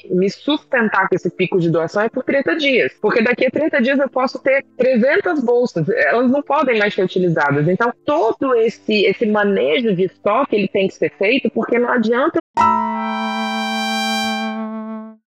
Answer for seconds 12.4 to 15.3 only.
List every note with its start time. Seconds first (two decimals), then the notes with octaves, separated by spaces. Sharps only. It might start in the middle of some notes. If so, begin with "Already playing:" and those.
12.57 A3 A#5 B5 E6
12.95 G5